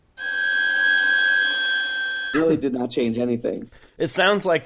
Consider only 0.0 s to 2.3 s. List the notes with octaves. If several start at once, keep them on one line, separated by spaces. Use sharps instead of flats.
G6 G#6